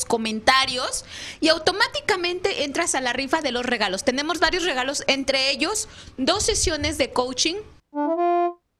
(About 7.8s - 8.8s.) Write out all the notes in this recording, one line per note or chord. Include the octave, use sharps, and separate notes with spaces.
D4
E4
F4